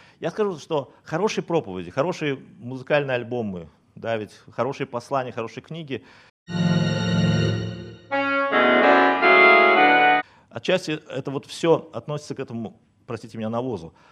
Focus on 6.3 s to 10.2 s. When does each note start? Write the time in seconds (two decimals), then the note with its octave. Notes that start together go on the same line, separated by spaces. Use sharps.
6.45 D#2 A2 F3 F6 F#6 A#6
8.12 C#4
8.51 E2 B2 D3 G#3 A3 C#4
8.82 F#2 E4 C5 D5
9.22 F#3 G#3 A3 C#4 E4 F5
9.76 D3 D4 B4 D#5 F#5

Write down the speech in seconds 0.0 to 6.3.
Я скажу, что хорошие проповеди, хорошие музыкальные альбомы, да, ведь хорошие послания, хорошие книги,